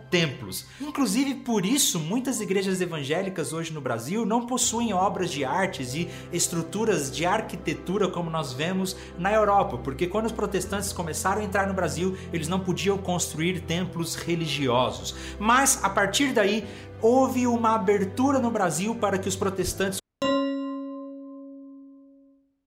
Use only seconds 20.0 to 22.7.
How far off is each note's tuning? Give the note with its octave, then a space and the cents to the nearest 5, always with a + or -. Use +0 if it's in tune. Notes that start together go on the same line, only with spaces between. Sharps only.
C#4 -15 C#5 +0 C6 +0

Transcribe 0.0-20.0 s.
templos. Inclusive por isso, muitas igrejas evangélicas hoje no Brasil não possuem obras de artes e estruturas de arquitetura como nós vemos na Europa, porque porque quando os protestantes começaram a entrar no Brasil, eles não podiam construir templos religiosos. Mas a partir daí, houve uma abertura no Brasil para que os protestantes